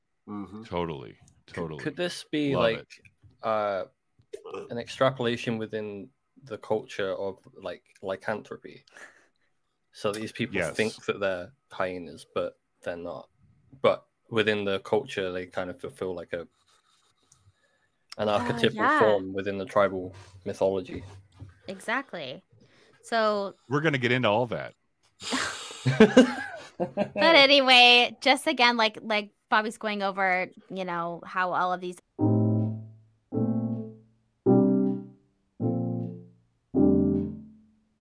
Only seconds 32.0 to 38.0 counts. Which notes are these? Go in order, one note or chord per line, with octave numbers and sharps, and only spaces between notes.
A2 A3 C4 D#4 G4
A#2 A3 C4
C3 G3 D4 G4
A#2 F3 C4 F4 A4
F1 F2 D3 G3 D4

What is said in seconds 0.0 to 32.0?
Mhm. totally Totally. Could this be Love like uh, an extrapolation within the culture of like lycanthropy? So these people Yes. think that they're hyenas, but they're not. But within the culture, they kind of fulfill like a an archetypal yeah. form within the tribal mythology. Exactly. So, We're gonna get into all that. but anyway, just again, like like Bobby's going over, you know, how all of these